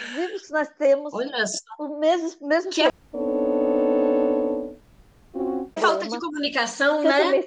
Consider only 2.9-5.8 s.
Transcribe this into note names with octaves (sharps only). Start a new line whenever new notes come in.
B3 C4 D4 D#4 A4 C#5
C4 C#4 F4 F#4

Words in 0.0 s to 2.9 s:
Vimos nós temos o mesmo, mesmo Que problema.